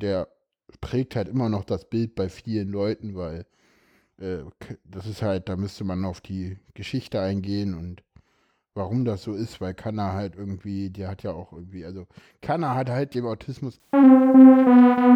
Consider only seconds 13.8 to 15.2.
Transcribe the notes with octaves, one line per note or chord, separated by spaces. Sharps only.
C#4
C4
C4
B3
B3